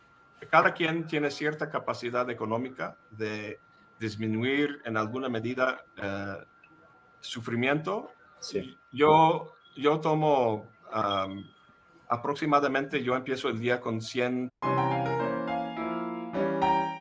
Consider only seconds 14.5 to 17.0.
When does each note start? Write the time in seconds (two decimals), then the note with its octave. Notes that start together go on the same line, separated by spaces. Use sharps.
14.62 C3 E3 G3 C#4 G#5 C6
14.77 G5 A#5
14.91 F5 G#5
15.06 A#4
15.19 E3 A#3 C#4 C5
15.47 F5 G#5
15.76 F3 A#3 E4
16.33 E3 G3 C#4
16.62 G5 A#5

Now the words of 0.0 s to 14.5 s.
cada quien tiene cierta capacidad económica de disminuir en alguna medida eh, sufrimiento. Sí. Yo, yo tomo aproximadamente, yo empiezo el día con 100